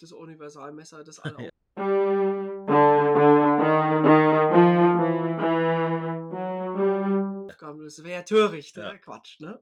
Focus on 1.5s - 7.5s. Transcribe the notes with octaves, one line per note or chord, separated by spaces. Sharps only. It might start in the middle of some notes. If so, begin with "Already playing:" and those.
G3
D3
D3
D#3
D#3
F3
E3
E3
F#3
G3